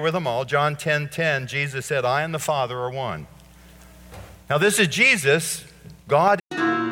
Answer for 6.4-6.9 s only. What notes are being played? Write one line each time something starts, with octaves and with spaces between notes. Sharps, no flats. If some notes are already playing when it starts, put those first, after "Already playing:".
F#4
A#2 A#3 E4